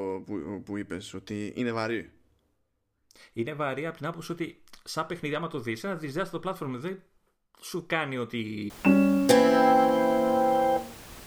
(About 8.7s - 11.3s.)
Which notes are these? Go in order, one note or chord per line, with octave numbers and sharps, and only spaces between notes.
G3 C#4 E7
E3 A#3 C4 E4 C5 G5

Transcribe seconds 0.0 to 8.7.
που, που είπες, ότι είναι βαρύ. Είναι βαρύ από την άποψη ότι σαν παιχνίδι, άμα το δεις, ένα δυσδιάστατο platform δεν σου κάνει ότι